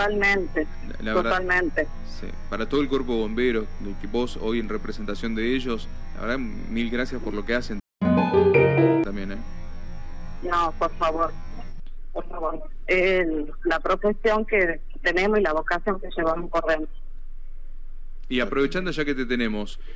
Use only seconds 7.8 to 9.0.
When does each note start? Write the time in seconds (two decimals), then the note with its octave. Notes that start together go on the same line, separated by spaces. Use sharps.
8.01 G#3 B3
8.17 B4 G#5 A5
8.33 G4 G#4
8.54 C#3 A#4 D#5 D7
8.77 E4 A#4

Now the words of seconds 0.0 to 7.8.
Totalmente, totalmente. sí, para todo el cuerpo bombero, que vos hoy en representación de ellos, la verdad, mil gracias por lo que hacen